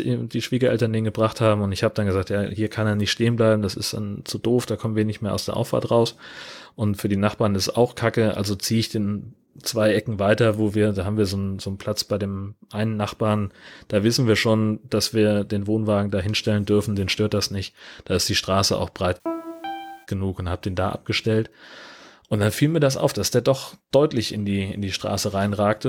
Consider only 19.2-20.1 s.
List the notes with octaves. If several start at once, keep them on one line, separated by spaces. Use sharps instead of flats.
E4
G5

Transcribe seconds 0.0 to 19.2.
die Schwiegereltern den gebracht haben. Und ich habe dann gesagt, ja, hier kann er nicht stehen bleiben, das ist dann zu doof, da kommen wir nicht mehr aus der Auffahrt raus. Und für die Nachbarn ist auch kacke, also ziehe ich den zwei Ecken weiter, wo wir, da haben wir so einen, so einen Platz bei dem einen Nachbarn, da wissen wir schon, dass wir den Wohnwagen da hinstellen dürfen, den stört das nicht. Da ist die Straße auch breit